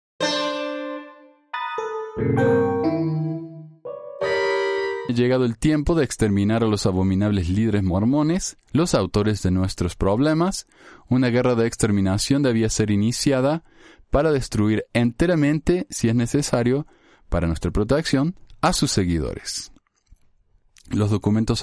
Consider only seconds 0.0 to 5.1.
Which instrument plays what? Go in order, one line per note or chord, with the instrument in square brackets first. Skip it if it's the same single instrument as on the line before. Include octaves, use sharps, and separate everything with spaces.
[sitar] D4 C5
[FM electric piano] A#5 B5 D#6 F#6 A6
A4
G2 A#2 C#3
G2 C4 A#4 G5 C#6
D#3 E4
[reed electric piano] B4 C#5 D5
[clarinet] G4 [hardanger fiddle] A#4 B5 [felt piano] C#5 [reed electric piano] A5 D#6 A6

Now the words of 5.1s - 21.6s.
llegado el tiempo de exterminar a los abominables líderes mormones, los autores de nuestros problemas. Una guerra de exterminación debía ser iniciada para destruir enteramente, si es necesario, para nuestra protección, a sus seguidores. Los documentos